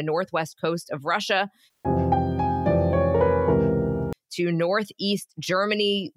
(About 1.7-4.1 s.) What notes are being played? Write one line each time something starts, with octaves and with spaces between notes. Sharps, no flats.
F2 C3 E3 G#5
G5
G#5
F2 C3 E3 D5
C#5
A#4
B4
C#2 C3 E3 A#4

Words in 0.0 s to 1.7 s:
the northwest coast of Russia